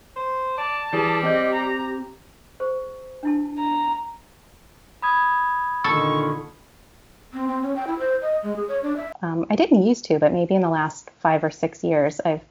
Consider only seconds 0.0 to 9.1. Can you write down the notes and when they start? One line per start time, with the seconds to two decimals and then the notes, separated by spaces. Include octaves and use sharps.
0.16 C5
0.58 D5 A5
0.93 E3 G3 E4 G4 G#4
1.23 C4 D#5 G6
1.53 A#5
2.60 G#4 C5
3.23 D4 E4 A5
3.59 A#5
5.02 B5 D#6 G#6
5.84 A#2 D3 D#3 A4 C#6
7.33 C4
7.48 C4
7.63 C#4
7.76 G5
7.87 E4
7.99 C5
8.21 D#5
8.43 G#3
8.56 G#4
8.68 C#5
8.83 D4
8.97 E5